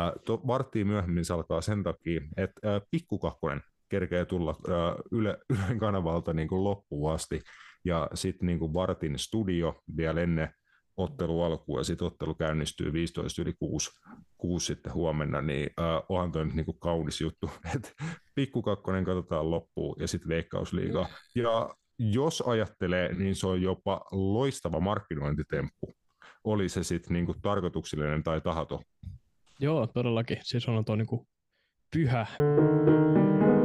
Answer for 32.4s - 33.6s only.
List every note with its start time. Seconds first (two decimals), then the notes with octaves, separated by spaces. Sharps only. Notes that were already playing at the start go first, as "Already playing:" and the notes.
Already playing: D3
32.57 D#3
32.87 D#3
33.15 G3
33.41 G#3
33.46 B3